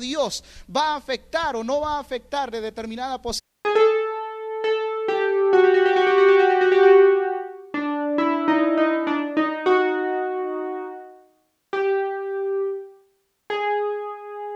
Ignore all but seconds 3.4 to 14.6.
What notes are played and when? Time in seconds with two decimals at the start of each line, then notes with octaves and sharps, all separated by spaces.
3.65 G#4
3.75 A4
4.64 A4
5.08 G4
5.53 F#4
5.64 G4
5.74 F#4
5.86 G4
5.96 F#4
6.07 G4
6.18 F#4
6.28 G4
6.39 F#4
6.50 G4
6.61 F#4
6.72 G4
6.83 F#4
7.74 D4
8.18 E4
8.48 D#4
8.78 D#4
9.07 D4
9.37 D#4
9.66 F#4
11.73 G4
13.50 G#4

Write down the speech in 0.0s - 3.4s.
Dios va a afectar o no va a afectar de, determinada,